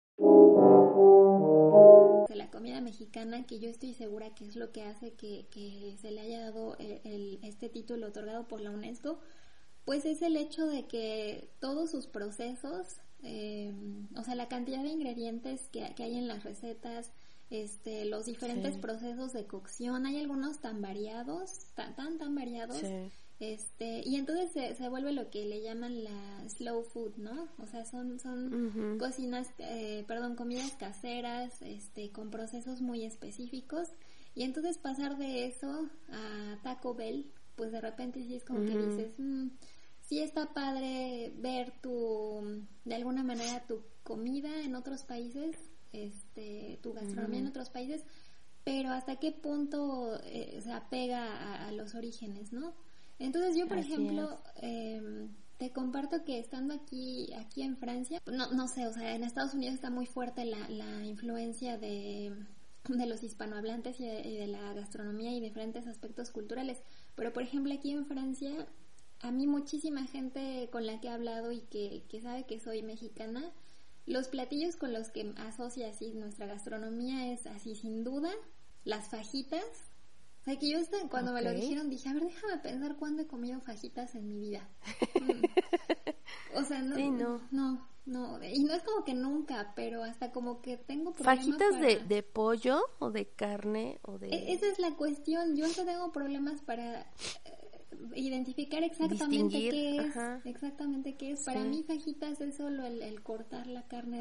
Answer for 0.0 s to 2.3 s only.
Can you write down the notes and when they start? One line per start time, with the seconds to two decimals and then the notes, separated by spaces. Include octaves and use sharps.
0.21 G3 C#4 D#4 E4 G#4
0.53 G#2 B2 D3 F3 G3
0.92 G3
1.39 D#3
1.72 G#3 F4 G4 D#5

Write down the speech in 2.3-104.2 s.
de la comida mexicana, que yo estoy segura que es lo que hace que, que se le haya dado el, este título otorgado por la UNESCO, pues es el hecho de que todos sus procesos, eh, o sea, la cantidad de ingredientes que, que hay en las recetas, este, los diferentes procesos de cocción, hay algunos tan variados, tan, tan, tan variados, este, y entonces se, se, vuelve lo que le llaman la slow food, ¿no? O sea, son, son cocinas, eh, perdón, comidas caseras, este, con procesos muy específicos, y entonces pasar de eso a Taco Bell, pues de repente sí es como que dices, mm, sí está padre ver tu, de alguna manera tu comida en otros países, este, tu gastronomía en otros países, pero hasta qué punto eh, se apega a, los orígenes, ¿no? Entonces yo, por ejemplo, em, te comparto que estando aquí, aquí en Francia, no, no sé, o sea, en Estados Unidos está muy fuerte la, la influencia de, de los hispanohablantes y de, la gastronomía y diferentes aspectos culturales, pero por ejemplo aquí en Francia, a mí muchísima gente con la que he hablado y que, que sabe que soy mexicana, los platillos con los que asocia así nuestra gastronomía es así sin duda las fajitas. O sea que yo cuando me lo dijeron dije, a ver, déjame pensar cuándo he comido fajitas en mi vida. Mm. O sea, no, no, no, no, y no es como que nunca, pero hasta como que tengo problemas ¿Fajitas de, de pollo o de carne o de...? E, esa es la cuestión, yo hasta tengo problemas para identificar exactamente qué es, exactamente qué es. Para mí fajitas es solo el, cortar la carne